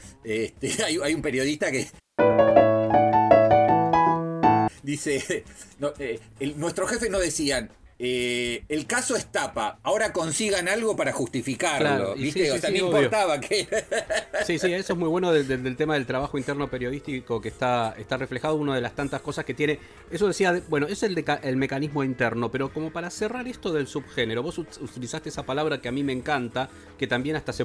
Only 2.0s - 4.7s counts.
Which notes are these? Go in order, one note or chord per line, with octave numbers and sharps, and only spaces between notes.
A2 B4 D5
B4
C#5
D5
A2 C#5 E5
G#5
A2 D5 F#5
F#5 A5
A2 C#5 E5
D5 F#5
E3 F#5 A5
G#5 B5
E3
A2 F#5 A5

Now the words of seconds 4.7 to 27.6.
dice, no, eh, el- nuestros jefes no decían, eh, el caso es tapa, ahora consigan algo para justificarlo, Claro, ¿viste? sí, o sí, sea, sí, no obvio. importaba que... Sí, sí, eso es muy bueno del, del- del tema del trabajo interno periodístico que está, está reflejado, una de las tantas cosas que tiene. Eso decía, de- bueno, es el, el mecanismo interno, pero como para cerrar esto del subgénero, vos ut- utilizaste esa palabra que a mí me encanta, que también hasta se